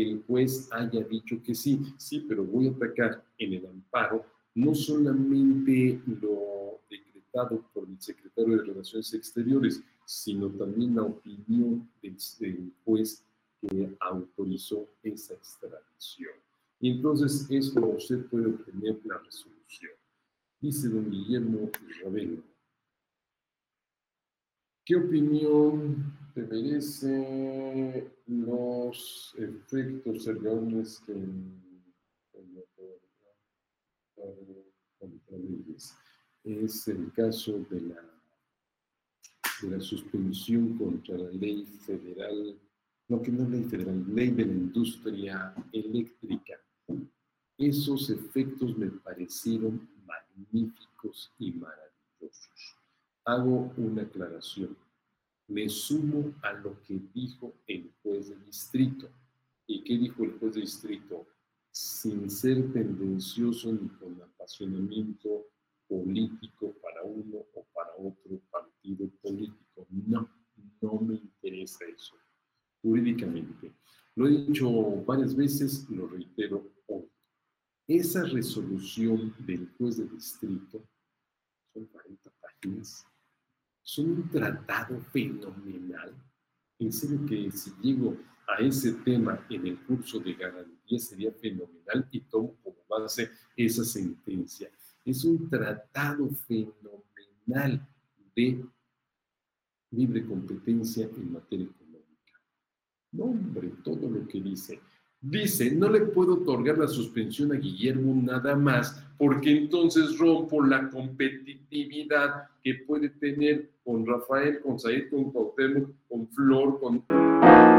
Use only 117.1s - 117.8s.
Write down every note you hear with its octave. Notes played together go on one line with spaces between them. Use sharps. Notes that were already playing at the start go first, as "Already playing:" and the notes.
Already playing: E3 G#3 C#4 E4
F3 A#3 D#4 F#4 B4